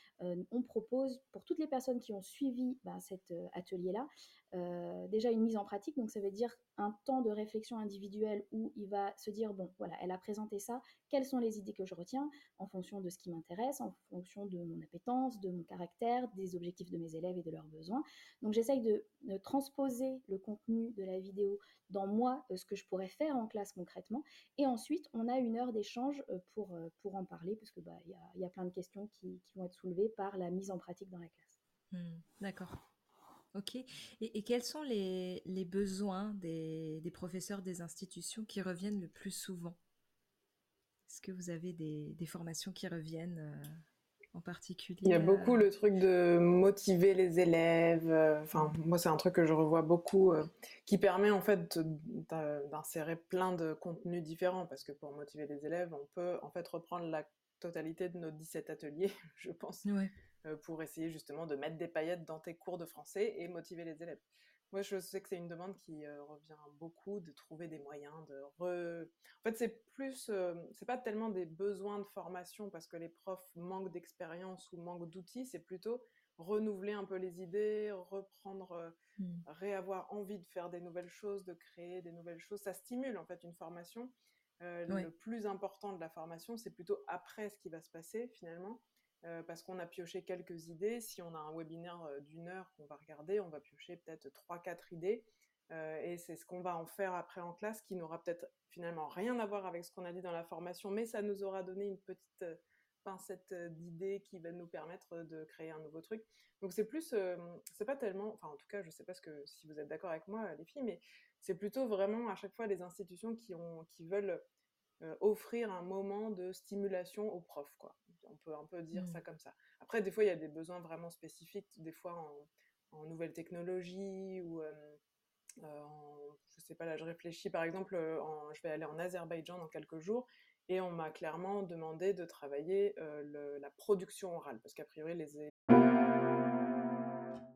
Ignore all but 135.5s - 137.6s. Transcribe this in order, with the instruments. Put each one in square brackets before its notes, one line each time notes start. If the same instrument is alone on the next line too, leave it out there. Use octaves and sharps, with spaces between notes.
[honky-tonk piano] C3 A#3 B3 F4 G4